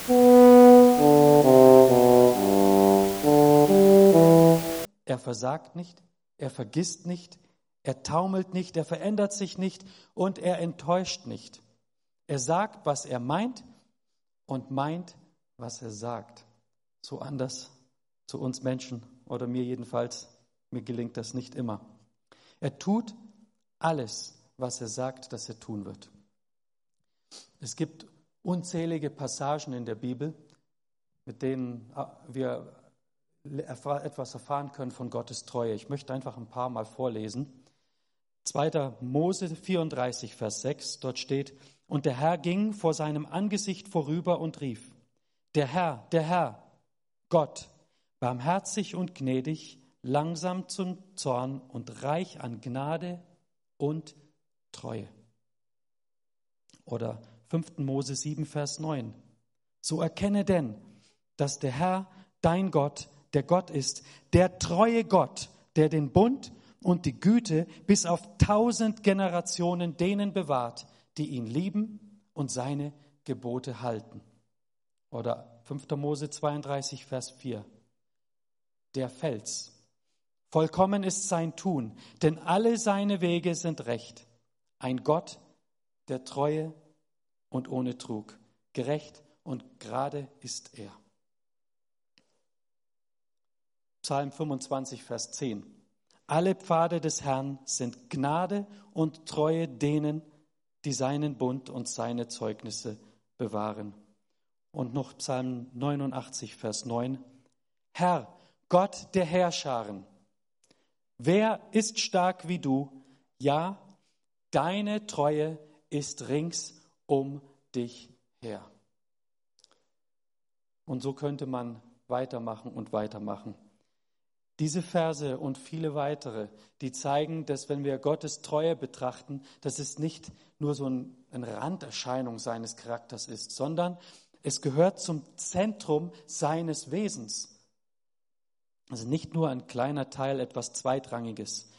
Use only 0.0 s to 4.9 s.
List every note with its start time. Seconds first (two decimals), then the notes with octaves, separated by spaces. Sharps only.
0.10 B3
1.00 D3
1.44 C3
1.89 B2
2.35 G2
3.24 D3
3.68 G3
4.13 E3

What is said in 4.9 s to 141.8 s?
er versagt nicht, er vergisst nicht, er taumelt nicht, er verändert sich nicht und er enttäuscht nicht. Er sagt, was er meint und meint, was er sagt. So anders zu uns Menschen oder mir jedenfalls, mir gelingt das nicht immer. Er tut alles, was er sagt, dass er tun wird. Es gibt unzählige Passagen in der Bibel, mit denen äh, wir etwas erfahren können von Gottes Treue. Ich möchte einfach ein paar Mal vorlesen. 2. Mose 34, Vers 6, dort steht, und der Herr ging vor seinem Angesicht vorüber und rief, der Herr, der Herr, Gott, barmherzig und gnädig, langsam zum Zorn und reich an Gnade und Treue. Oder 5. Mose 7, Vers 9. So erkenne denn, dass der Herr, dein Gott, der Gott ist, der treue Gott, der den Bund und die Güte bis auf tausend Generationen denen bewahrt, die ihn lieben und seine Gebote halten. Oder 5. Mose 32, Vers 4. Der Fels. Vollkommen ist sein Tun, denn alle seine Wege sind recht. Ein Gott, der Treue und ohne Trug. Gerecht und gerade ist er. Psalm 25, Vers 10. Alle Pfade des Herrn sind Gnade und Treue denen, die seinen Bund und seine Zeugnisse bewahren. Und noch Psalm 89, Vers 9. Herr, Gott der Herrscharen, wer ist stark wie du? Ja, deine Treue ist rings um dich her. Und so könnte man weitermachen und weitermachen. Diese Verse und viele weitere, die zeigen, dass wenn wir Gottes Treue betrachten, dass es nicht nur so ein, eine Randerscheinung seines Charakters ist, sondern es gehört zum Zentrum seines Wesens. Also nicht nur ein kleiner Teil, etwas Zweitrangiges.